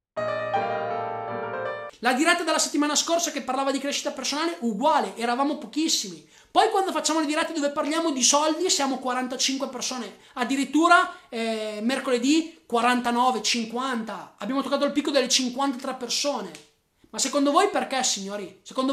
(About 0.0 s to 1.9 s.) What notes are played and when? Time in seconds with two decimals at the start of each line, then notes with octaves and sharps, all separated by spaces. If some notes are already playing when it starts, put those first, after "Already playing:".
0.16 A#1 D#5
0.28 D5
0.39 D#5
0.54 A2 G3 A#3 G5
0.61 F5
0.70 D#5
0.77 F5
0.90 A#1 A4
1.28 A2 G3 A#3 D5
1.43 A#4
1.53 C5
1.65 D5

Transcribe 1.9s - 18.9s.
La diretta della settimana scorsa che parlava di crescita personale, uguale, eravamo pochissimi. Poi quando facciamo le dirette dove parliamo di soldi siamo 45 persone, addirittura eh, mercoledì 49, 50. Abbiamo toccato il picco delle 53 persone. Ma secondo voi perché, signori? Secondo